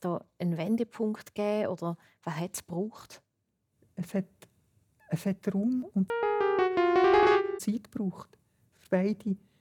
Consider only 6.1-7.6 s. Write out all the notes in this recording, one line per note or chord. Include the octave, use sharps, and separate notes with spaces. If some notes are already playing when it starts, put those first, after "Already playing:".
Already playing: A#4
G#4
G4
F#4
F4
F#4
G4
G#4
F#4
G#4
G4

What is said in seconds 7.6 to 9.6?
Zeit gebraucht. Für beide.